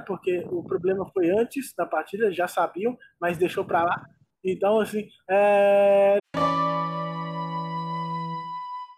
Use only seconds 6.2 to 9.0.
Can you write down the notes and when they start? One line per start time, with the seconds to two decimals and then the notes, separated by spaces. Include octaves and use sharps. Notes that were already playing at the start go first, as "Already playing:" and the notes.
6.34 E3 C#4 D5 B5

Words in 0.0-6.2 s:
Porque o problema foi antes da partida, já sabiam, mas deixou para lá. Então, assim, é...